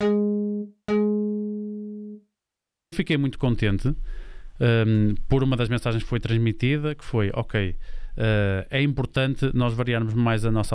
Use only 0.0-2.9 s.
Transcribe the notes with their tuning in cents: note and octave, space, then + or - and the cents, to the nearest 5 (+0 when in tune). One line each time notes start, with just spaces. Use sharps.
G#3 -5
G#3 +15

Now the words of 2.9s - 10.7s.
fiquei muito contente um, por uma das mensagens que foi transmitida, que foi, ok, uh, é importante nós variarmos mais a nossa